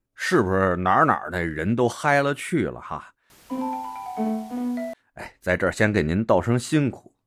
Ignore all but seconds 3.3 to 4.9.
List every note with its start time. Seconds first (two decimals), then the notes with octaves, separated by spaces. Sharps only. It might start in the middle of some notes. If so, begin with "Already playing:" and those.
3.50 C4 B5
3.61 A5
3.73 G5
3.85 B5
3.96 G5
4.06 F#5
4.17 A3 F#5
4.50 B3
4.77 E5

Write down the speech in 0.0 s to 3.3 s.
是不是哪哪的人都嗨了去了哈？